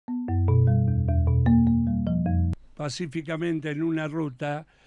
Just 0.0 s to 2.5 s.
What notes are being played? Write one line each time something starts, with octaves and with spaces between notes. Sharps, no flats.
B3
F#2
B2
G3
E2
E2
B2
A#3
A#3
G3
F3
F2